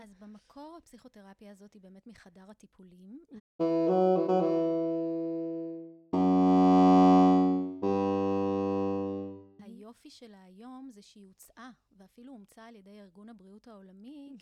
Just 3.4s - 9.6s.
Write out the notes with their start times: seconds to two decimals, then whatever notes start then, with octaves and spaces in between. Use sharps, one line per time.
3.60 E3
3.88 F#3
4.16 E3
4.28 F#3
4.40 E3
6.13 F#2
7.83 G2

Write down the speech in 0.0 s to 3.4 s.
אז, אז במקור הפסיכותרפיה הזאת היא באמת מחדר הטיפולים. Mm-hmm.